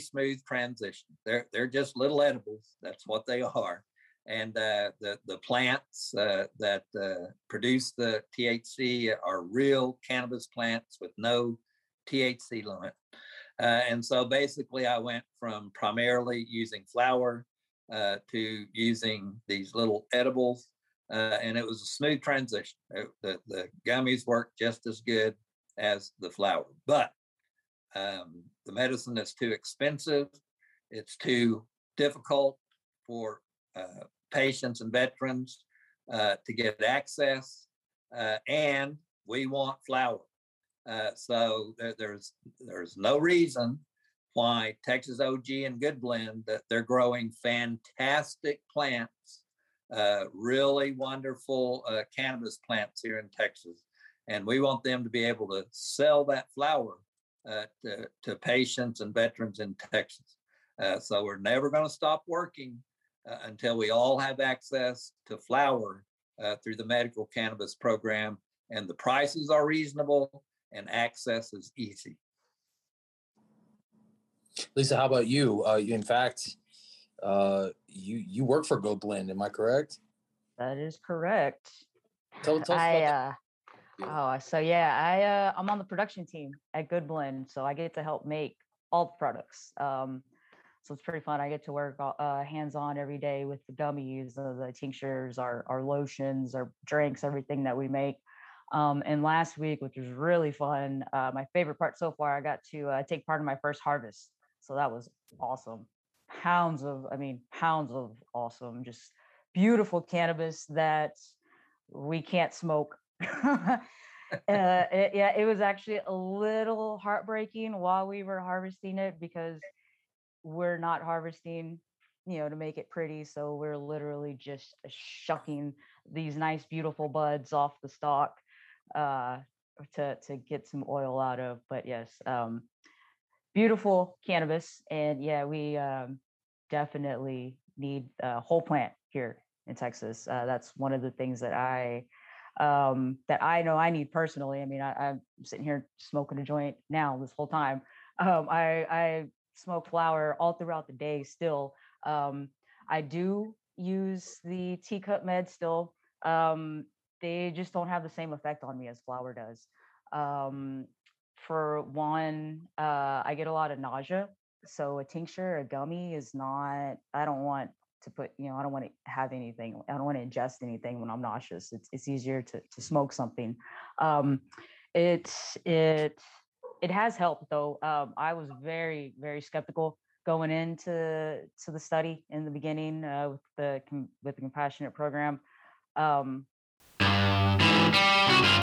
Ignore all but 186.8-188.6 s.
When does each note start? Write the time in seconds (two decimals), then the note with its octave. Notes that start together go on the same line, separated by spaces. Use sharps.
187.01 G2
187.60 G#2 E3
187.94 G3
188.27 C2 F#4
188.44 G2 F4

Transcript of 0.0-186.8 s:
smooth transition. They're they're just little edibles. That's what they are and uh, the the plants uh, that uh, produce the THC are real cannabis plants with no THC limit. Uh, and so basically, I went from primarily using flower uh, to using these little edibles, uh, and it was a smooth transition. It, the the gummies work just as good as the flower, but um, the medicine is too expensive. It's too difficult for uh, patients and veterans uh, to get access, uh, and we want flower. Uh, so there, there's there's no reason why Texas OG and Good Blend that they're growing fantastic plants, uh, really wonderful uh, cannabis plants here in Texas, and we want them to be able to sell that flower to, to patients and veterans in Texas. so we're never going to stop working uh, until we all have access to flower uh, through the medical cannabis program and the prices are reasonable and access is easy. Lisa, how about you? Uh, in fact, uh, you you work for Good Blend, am I correct? That is correct. Tell, tell us I, uh, oh, so yeah, I uh, I'm on the production team at Good Blend, so I get to help make all the products. Um, so it's pretty fun. I get to work uh, hands on every day with the gummies, uh, the tinctures, our, our lotions, our drinks, everything that we make. Um, and last week, which was really fun, uh, my favorite part so far, I got to uh, take part in my first harvest. So that was awesome. Pounds of, I mean, pounds of awesome, just beautiful cannabis that we can't smoke. uh, it, yeah, it was actually a little heartbreaking while we were harvesting it because we're not harvesting you know to make it pretty so we're literally just shucking these nice beautiful buds off the stalk uh to to get some oil out of but yes um beautiful cannabis and yeah we um definitely need a whole plant here in texas. Uh, that's one of the things that i um that i know i need personally i mean I, i'm sitting here smoking a joint now this whole time um i i smoke flower all throughout the day still. Um, I do use the TCUP med still. Um, they just don't have the same effect on me as flower does. Um, for one, uh, I get a lot of nausea. So a tincture, a gummy is not, I don't want to put, you know, I don't want to have anything. I don't want to ingest anything when I'm nauseous. It's, it's easier to, to smoke something. Um, it, it, it has helped though. Um, I was very, very skeptical going into to the study in the beginning uh, with the with the compassionate program. Um,